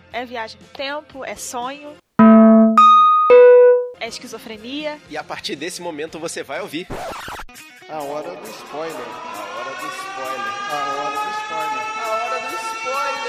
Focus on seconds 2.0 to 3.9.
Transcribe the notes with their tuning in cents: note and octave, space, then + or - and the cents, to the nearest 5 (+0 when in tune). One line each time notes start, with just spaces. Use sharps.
A3 +15
D#6 -5
B4 -5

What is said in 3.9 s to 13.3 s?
É esquizofrenia? E a partir desse momento você vai ouvir. A hora do spoiler. A hora do spoiler. A hora do spoiler. A hora do spoiler.